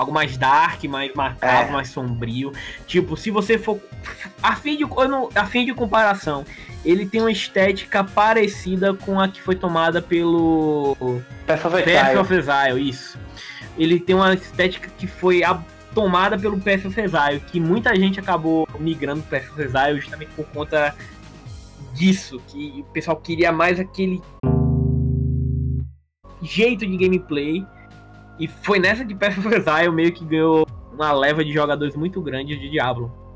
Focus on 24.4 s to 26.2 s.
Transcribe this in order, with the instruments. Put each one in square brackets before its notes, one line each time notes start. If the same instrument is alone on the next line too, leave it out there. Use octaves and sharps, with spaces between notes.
[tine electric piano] D#2 C3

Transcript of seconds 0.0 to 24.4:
Algo mais dark, mais marcado, é. mais sombrio. Tipo, se você for. A fim, de, não, a fim de comparação, ele tem uma estética parecida com a que foi tomada pelo. Path of Exile. Path of Exile, isso. Ele tem uma estética que foi a, tomada pelo of Exile, que muita gente acabou migrando pro Path of Exile justamente por conta disso, que o pessoal queria mais aquele